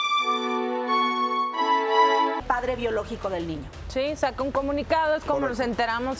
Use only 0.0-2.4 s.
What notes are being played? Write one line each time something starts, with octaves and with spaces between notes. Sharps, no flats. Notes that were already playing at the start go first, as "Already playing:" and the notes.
Already playing: D6
B3 F#4 A4
C#6
C#4 E4 A4 B5
B5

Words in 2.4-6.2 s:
padre biológico del niño. Sí, saca un comunicado, es como nos enteramos